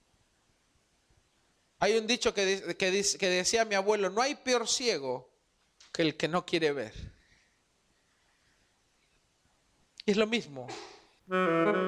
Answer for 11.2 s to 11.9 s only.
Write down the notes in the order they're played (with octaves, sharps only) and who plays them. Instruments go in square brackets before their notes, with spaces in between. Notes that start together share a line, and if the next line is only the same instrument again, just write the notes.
[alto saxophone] F#3
E3
G#3
F#3